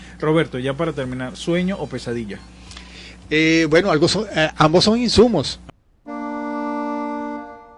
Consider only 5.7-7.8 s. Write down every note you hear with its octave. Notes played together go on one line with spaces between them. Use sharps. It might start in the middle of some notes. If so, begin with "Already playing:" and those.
A#3 D4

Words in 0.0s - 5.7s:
Roberto, ya para terminar, ¿sueño o pesadilla? Eh, bueno, algo son- eh, ambos son insumos.